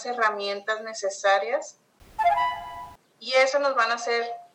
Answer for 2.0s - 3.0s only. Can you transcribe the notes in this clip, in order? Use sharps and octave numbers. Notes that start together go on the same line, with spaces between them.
A5
F5
G#5
B5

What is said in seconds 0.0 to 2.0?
herramientas necesarias